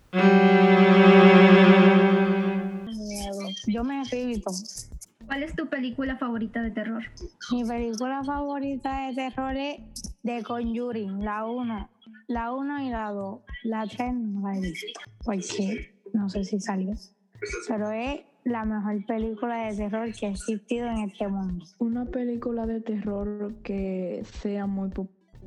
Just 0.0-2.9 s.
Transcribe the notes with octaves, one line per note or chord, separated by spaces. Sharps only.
F#3 G3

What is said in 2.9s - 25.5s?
miedo. Yo me evito. ¿Cuál es tu película favorita de terror? Mi película favorita de terror es The Conjuring, la 1, la 1 y la 2. La 3 no la he visto. Pues sí, no sé si salió. Pero es la mejor película de terror que ha existido en este mundo. Una película de terror que sea muy popular